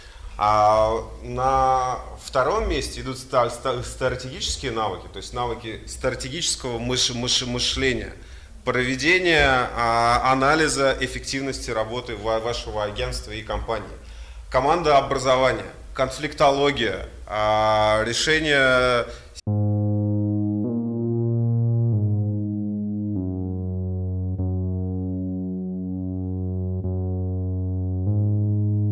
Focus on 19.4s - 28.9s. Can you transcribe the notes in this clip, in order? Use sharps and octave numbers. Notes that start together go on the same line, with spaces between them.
G#2
B2
A#2
G#2
F#2
F#2
F#2
G#2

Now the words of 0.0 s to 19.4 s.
А на втором месте идут стратегические навыки, то есть навыки стратегического мышления, проведение а, анализа эффективности работы вашего агентства и компании, команда образования, конфликтология, а, решение